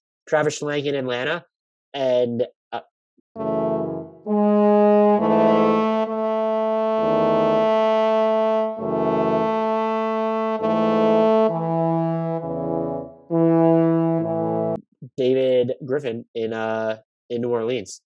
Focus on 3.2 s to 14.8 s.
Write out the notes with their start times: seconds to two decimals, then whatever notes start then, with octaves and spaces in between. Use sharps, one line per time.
3.37 F#2 C#3 E3 A3
4.28 G#3
5.18 G#2 E3 A3
6.08 A3
6.98 E2 D#3
8.79 F#2 C#3 E3 A3
10.60 G#2 E3 A3
11.50 E3
12.41 E2 C#3 E3
13.31 E3
14.21 A2 E3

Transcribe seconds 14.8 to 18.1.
David Griffin in uh in New Orleans.